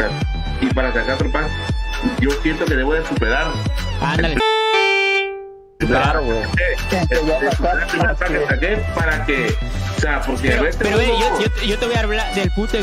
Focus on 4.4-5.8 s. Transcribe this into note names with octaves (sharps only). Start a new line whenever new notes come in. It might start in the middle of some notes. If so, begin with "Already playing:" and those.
Already playing: A4
G4